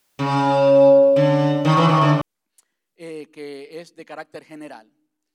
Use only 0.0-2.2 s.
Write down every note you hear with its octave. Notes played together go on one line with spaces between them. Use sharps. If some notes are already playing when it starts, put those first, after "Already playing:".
C#3
D3
D#3
E3
D#3
D3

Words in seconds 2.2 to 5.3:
eh, que es de carácter general.